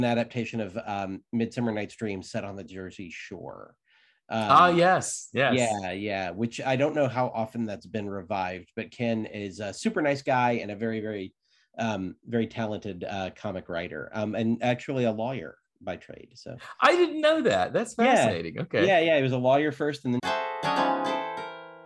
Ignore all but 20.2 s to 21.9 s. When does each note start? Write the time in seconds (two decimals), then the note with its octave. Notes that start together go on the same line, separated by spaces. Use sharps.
20.23 F#4 G#4 A4 C5 E5
20.63 F#3 C#4 D4 C#5 D#5
20.76 E3 F3 G#3 B3 C#4 D#4
21.05 E4 A4 C5 G5
21.37 A#4